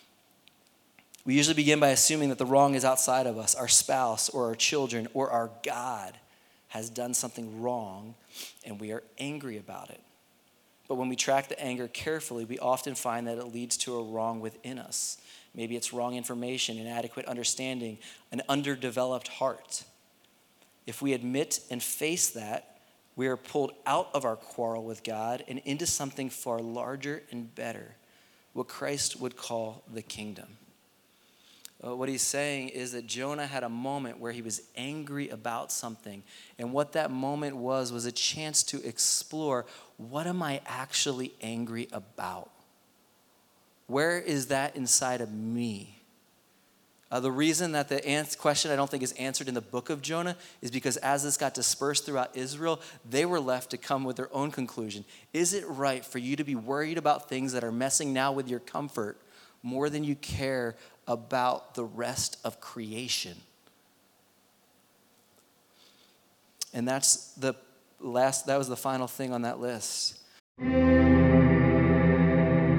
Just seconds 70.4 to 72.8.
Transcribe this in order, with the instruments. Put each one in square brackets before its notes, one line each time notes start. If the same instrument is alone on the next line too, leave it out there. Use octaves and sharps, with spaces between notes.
[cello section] E2 C3 E3 C4